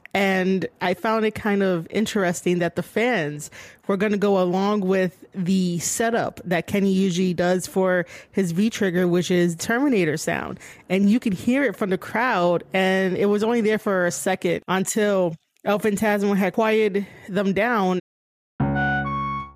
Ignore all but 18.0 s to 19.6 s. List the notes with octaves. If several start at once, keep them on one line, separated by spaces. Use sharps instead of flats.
C#2
F#5
C#6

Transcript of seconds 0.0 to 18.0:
And I found it kind of interesting that the fans were going to go along with the setup that Kenny usually does for his V trigger, which is Terminator sound. And you could hear it from the crowd. And it was only there for a second until El Phantasmo had quieted them down